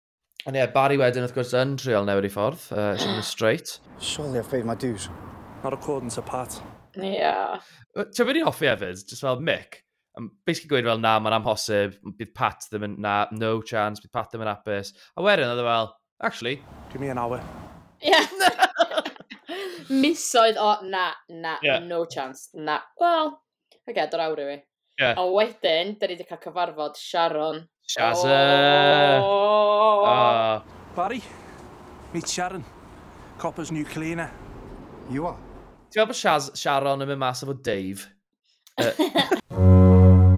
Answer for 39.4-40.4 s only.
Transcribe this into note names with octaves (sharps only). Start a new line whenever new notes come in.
F#2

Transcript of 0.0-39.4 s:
Ond ie, yeah, Barry wedyn wrth gwrs yn trial newid i ffordd, uh, sy'n mynd straight. Surely I've paid my dues. Not according to Pat. Ie. Yeah. Ti'n byd i'n hoffi hefyd, just fel Mick, yn basically gweud fel na, mae'n amhosib, bydd Pat ddim yn na, no chance, bydd Pat ddim yn apus. A wedyn oedd e fel, actually... Give me an hour. Ie. Yeah. Misoedd o, na, na, yeah. no chance, na. Wel, I get o'r awr i fi. Yeah. A wedyn, da ni wedi cael cyfarfod Sharon Shazza! Oh. oh. Barry, meet Sharon, Copper's new cleaner. You are? Ti'n meddwl bod Shaz, Sharon yn mynd mas efo Dave?